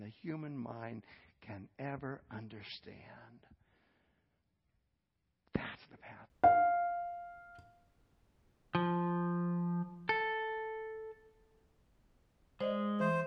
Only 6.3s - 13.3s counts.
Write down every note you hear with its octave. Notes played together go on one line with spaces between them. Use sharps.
F5
F3
A4
G#3 C5 D5 D#5
E3 C5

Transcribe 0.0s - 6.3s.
the human mind can ever understand. That's the path